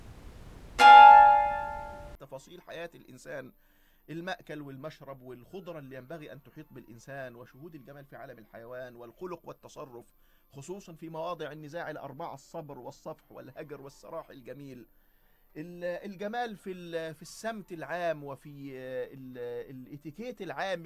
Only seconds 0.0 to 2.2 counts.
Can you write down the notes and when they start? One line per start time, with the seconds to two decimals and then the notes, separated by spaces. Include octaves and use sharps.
0.79 D5 F5 G#5 A5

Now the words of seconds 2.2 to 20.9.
تفاصيل حياة الإنسان المأكل والمشرب والخضرة اللي ينبغي أن تحيط بالإنسان وشهود الجمال في عالم الحيوان والخلق والتصرف خصوصا في مواضع النزاع الأربعة الصبر والصفح والهجر والسراح الجميل. الجمال في في السمت العام وفي الاتيكيت العام